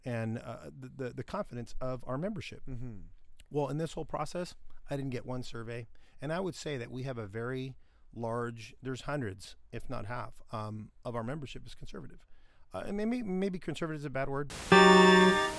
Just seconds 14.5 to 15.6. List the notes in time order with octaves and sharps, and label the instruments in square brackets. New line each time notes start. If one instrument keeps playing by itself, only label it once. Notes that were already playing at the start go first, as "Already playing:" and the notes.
[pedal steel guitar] F#3 [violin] D#4 A6 [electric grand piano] G4